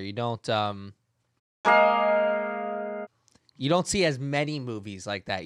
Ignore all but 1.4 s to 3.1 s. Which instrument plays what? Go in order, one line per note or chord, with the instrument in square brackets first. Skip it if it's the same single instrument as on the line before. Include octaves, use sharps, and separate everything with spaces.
[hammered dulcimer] G#3 A#3 D#5 F5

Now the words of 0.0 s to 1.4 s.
You don't um